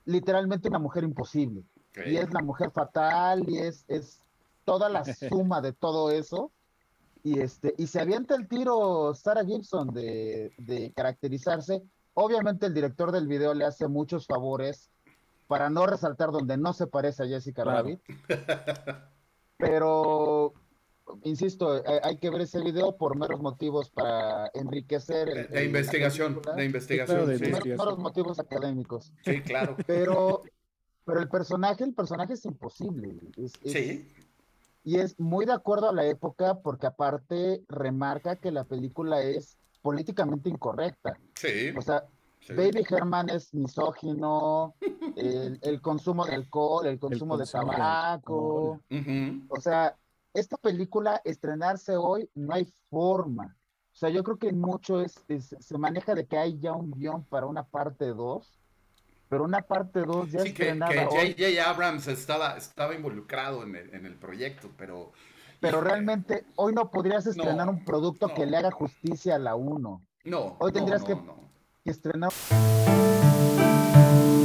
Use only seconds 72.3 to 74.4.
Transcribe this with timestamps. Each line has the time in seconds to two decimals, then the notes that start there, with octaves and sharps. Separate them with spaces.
72.50 A2
72.86 G3 E4 A4
73.22 D3
73.58 A3 E4 G4
73.94 D3